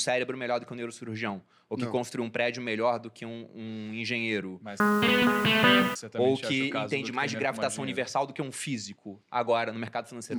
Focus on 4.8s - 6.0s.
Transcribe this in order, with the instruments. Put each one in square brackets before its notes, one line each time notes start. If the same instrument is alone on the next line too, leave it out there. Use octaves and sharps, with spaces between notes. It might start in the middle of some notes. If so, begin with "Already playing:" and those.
Already playing: [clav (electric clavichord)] G#3
[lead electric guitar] A#3
B3
[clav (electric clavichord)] G#3
[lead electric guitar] A3
[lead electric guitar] G3 [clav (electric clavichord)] B3